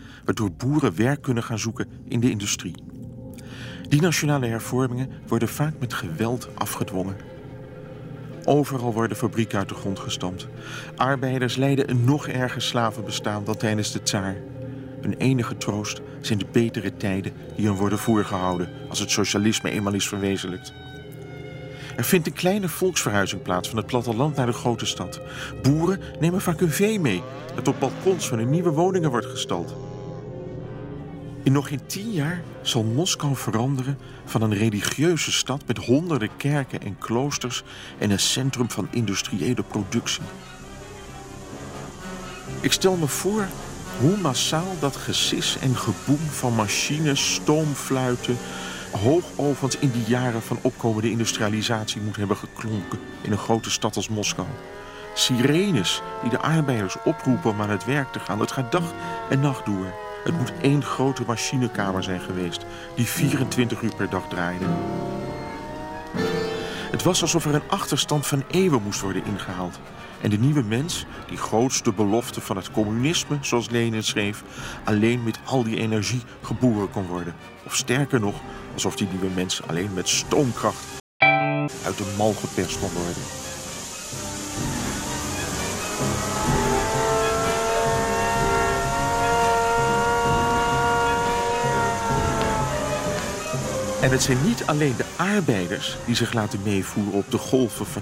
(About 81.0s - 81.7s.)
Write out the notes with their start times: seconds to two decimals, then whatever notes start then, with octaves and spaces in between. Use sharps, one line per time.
81.22 D3 E5 G5
81.41 D3